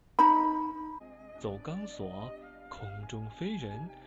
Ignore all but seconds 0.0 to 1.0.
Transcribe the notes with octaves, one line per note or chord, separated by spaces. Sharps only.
D#4 B5